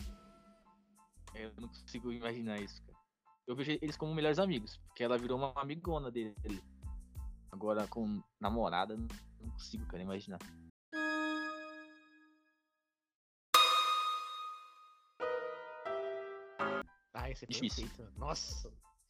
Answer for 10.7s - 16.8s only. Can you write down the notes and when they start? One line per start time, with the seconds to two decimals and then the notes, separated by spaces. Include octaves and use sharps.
10.93 D#4 D#6 G#6
13.54 D#6
15.20 A#4 B4 D#5
15.85 G4 E5
16.59 G#1 G4 C#5 D#6 F6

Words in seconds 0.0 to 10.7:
Eu não consigo imaginar isso, cara. Eu vejo eles como melhores amigos, porque ela virou uma amigona dele. Agora com namorada, não consigo, cara, imaginar.